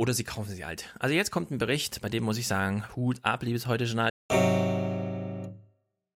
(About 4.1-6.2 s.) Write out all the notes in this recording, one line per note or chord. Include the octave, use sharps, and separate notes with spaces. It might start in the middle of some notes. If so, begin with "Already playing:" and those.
G#2 C3 F#3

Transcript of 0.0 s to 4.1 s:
Oder sie kaufen sie halt. Also jetzt kommt ein Bericht, bei dem muss ich sagen, Hut ab, liebes Heute-Journal.